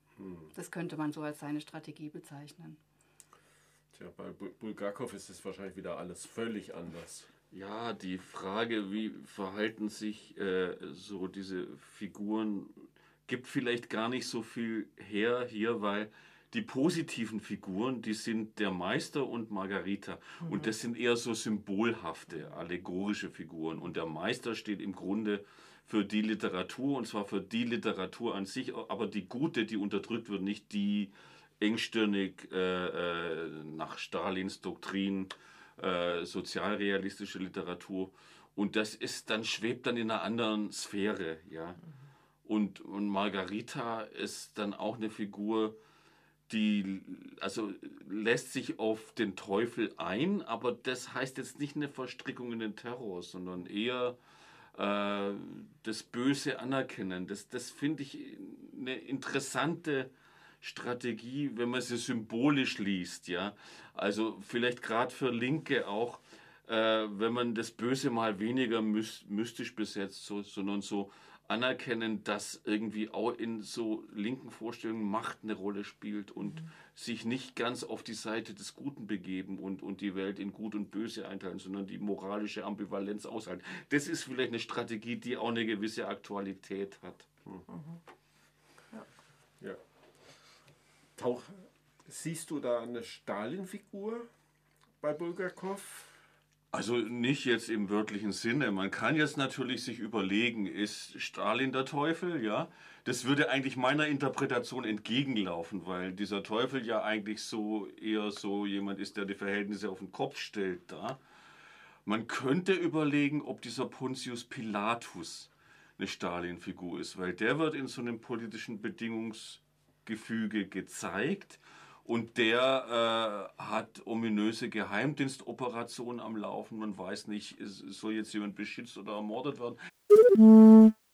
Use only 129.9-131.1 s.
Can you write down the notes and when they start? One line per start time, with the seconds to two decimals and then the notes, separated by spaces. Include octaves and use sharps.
130.10 G#4
130.17 A4
130.23 B4
130.30 G4
130.37 A3